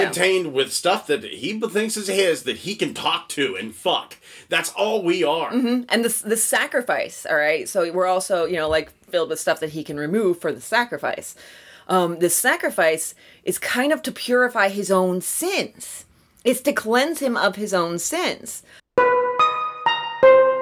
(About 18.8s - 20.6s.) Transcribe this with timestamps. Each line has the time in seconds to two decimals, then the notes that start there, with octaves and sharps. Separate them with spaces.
18.98 B4
19.39 D#6
19.86 A#5
20.23 C5